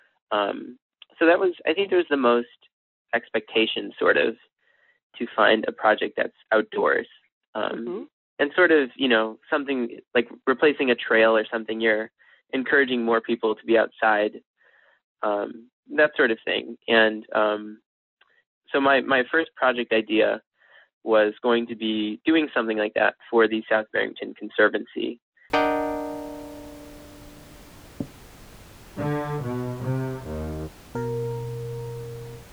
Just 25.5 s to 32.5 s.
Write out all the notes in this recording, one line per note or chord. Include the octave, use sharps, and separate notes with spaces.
D4 A#4 D5 D#5 F#5 G5
D3
B2
C3
D#2
B2 A#4